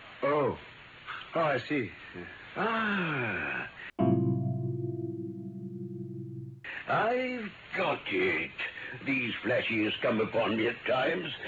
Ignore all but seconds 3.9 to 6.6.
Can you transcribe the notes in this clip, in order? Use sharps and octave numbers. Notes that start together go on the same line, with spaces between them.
A2 C3 F#3 G3 E4 F4